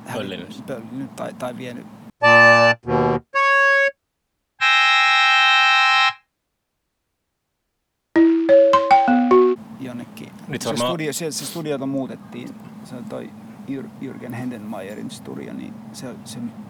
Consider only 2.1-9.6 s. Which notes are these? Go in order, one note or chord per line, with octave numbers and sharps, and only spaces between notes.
A#2 D5 A5
D#2 B2
C#5
G5 G#5 C6 E6 A#6
E4
C#5
C6
G5
B3
F#4